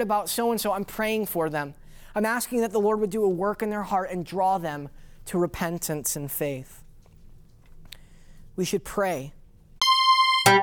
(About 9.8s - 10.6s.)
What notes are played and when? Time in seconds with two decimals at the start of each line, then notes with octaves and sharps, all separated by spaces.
9.82 C6
10.46 G3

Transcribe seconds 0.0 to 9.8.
about so and so. I'm praying for them. I'm asking that the Lord would do a work in their heart and draw them to repentance and faith. We should pray